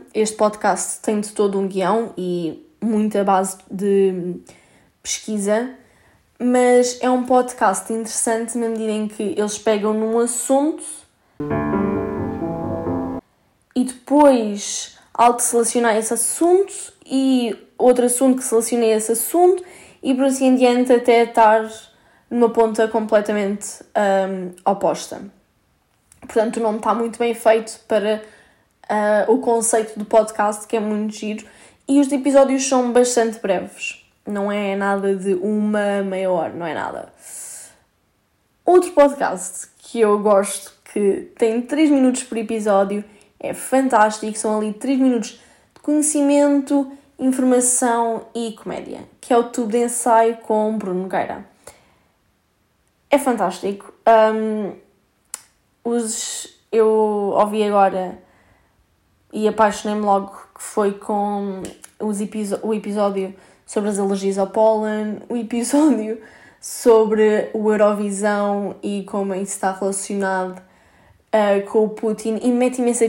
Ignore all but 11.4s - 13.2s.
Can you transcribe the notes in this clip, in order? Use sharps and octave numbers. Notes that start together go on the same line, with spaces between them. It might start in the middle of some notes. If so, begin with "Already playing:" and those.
Already playing: D3
D2
G3
D2
F2
E3
G1
F2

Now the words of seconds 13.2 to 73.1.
e depois, ao selecionar esse assunto e outro assunto que seleciona esse assunto e por assim em diante até estar numa ponta completamente um, oposta. Portanto, o nome está muito bem feito para uh, o conceito do podcast, que é muito giro, e os episódios são bastante breves. Não é nada de uma meia hora, não é nada. Outro podcast que eu gosto, que tem 3 minutos por episódio, é fantástico, são ali 3 minutos de conhecimento, informação e comédia, que é o Tubo de Ensaio com Bruno Nogueira. É fantástico. Um, os, eu ouvi agora e apaixonei-me logo que foi com os o episódio sobre as alergias ao pólen, o episódio sobre o Eurovisão e como isso está relacionado uh, com o Putin e mete imensa